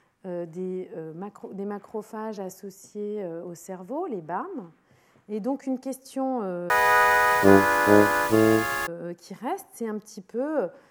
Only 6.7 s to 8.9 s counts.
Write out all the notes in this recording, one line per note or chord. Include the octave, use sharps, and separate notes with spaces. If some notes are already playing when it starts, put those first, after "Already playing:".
Already playing: G#4 B4 D#5 F#5
G2 D4 F4 G#4 B4
G#2
A2 F4 G#4 C#5 F5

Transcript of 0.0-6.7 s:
euh, euh, des, macrophages associés euh, au cerveau, les BAM. Et donc une question